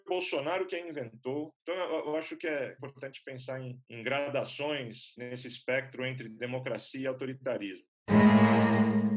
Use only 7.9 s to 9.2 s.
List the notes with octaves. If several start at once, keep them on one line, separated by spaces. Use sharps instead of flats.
A2 G#3 A#3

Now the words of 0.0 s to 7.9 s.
Bolsonaro quem inventou. Então, eu acho que é importante pensar em, em, gradações nesse espectro entre democracia e autoritarismo.